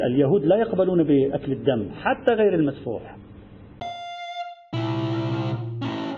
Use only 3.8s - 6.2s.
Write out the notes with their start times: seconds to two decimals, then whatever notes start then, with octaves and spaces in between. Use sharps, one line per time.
3.82 F5
4.73 C2 A#2 E4
5.82 C#4 E4